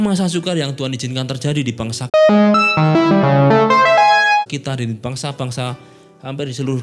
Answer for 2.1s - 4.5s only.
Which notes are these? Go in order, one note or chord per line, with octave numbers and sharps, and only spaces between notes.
D#5
G#3
E6
D#3
E4
G3
C#3
A3
C5
E5
G#5